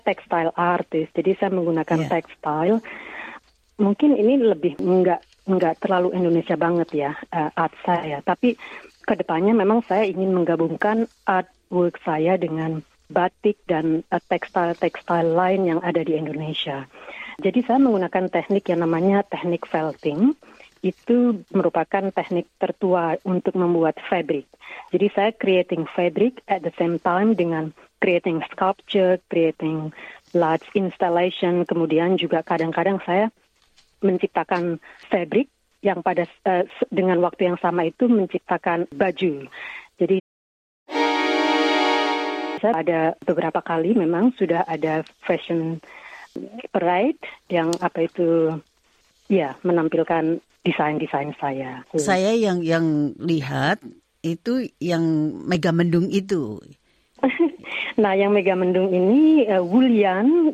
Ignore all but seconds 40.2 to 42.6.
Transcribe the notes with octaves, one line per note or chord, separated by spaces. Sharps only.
D4 D#4 F#4 G#4 A#4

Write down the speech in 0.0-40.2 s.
textile artist, jadi saya menggunakan yeah. textile. Mungkin ini lebih enggak enggak terlalu Indonesia banget ya uh, art saya, tapi ke depannya memang saya ingin menggabungkan artwork saya dengan batik dan uh, tekstil-tekstil lain yang ada di Indonesia. Jadi saya menggunakan teknik yang namanya teknik felting. Itu merupakan teknik tertua untuk membuat fabric. Jadi saya creating fabric at the same time dengan creating sculpture, creating large installation, kemudian juga kadang-kadang saya menciptakan fabric yang pada uh, dengan waktu yang sama itu menciptakan baju. Jadi